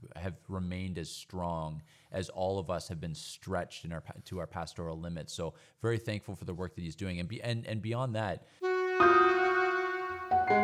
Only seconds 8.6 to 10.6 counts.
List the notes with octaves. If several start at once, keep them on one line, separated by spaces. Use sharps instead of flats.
F#4
F4 D#6 G6
F#5
G#3 C7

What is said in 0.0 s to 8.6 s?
have remained as strong as all of us have been stretched in our to our pastoral limits. So very thankful for the work that he's doing, and be, and and beyond that,